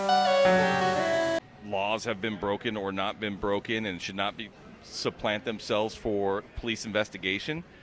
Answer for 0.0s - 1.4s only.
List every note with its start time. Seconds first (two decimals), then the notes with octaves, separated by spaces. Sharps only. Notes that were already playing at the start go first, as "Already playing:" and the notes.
Already playing: G3
0.09 F#5
0.26 C#5
0.45 F#3
0.58 A4
0.64 G4
0.81 F#4
0.96 D4
1.00 E4